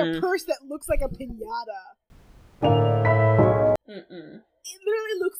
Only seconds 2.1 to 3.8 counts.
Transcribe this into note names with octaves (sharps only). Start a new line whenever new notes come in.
A2 D3 A#3 D5 G#5 F7
E5 B5 B6
B1 F#3 G#3 D#4 C#5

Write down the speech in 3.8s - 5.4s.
Mm-mm. It literally looks